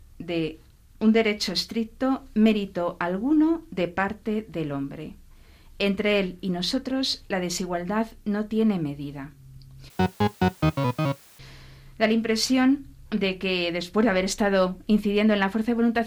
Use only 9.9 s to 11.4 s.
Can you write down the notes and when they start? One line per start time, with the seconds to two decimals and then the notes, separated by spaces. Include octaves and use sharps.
9.99 F#2 F#3
10.20 G#2 G#3
10.41 F#2 F#3
10.63 D#2 D#3
10.77 C#3
10.84 B2
10.98 D#3
11.05 C#3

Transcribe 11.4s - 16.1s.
Da la impresión de que después de haber estado incidiendo en la fuerza de voluntad